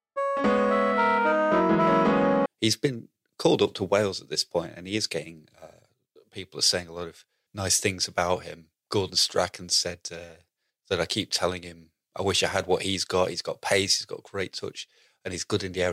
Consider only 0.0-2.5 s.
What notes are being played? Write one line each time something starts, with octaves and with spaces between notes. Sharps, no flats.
C#5
C#4
G#3 B3 C#5
E5
A#4
D#4
F#3 A#3 E4
E3 G#3
E4
A#3 C#4
G#3 B3 C#4